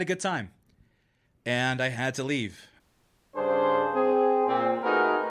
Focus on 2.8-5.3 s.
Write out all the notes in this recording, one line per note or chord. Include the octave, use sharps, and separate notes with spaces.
G2 C#3 D4 G#4 C5
C4 G#4
A#2 C4
A3 D#4 F#4 G#4 A#4 B4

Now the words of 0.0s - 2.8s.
good time. And I had to leave